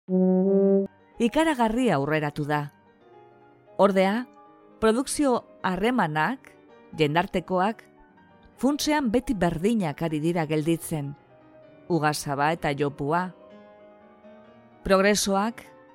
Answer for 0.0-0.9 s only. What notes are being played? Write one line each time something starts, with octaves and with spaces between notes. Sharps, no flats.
F#3
G3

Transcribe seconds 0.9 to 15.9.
ikaragarri aurreratu da. Ordea, produkzio harremanak, jendartekoak, funtzean beti berdinak ari dira gelditzen, ugazaba eta jopua, Progresoak,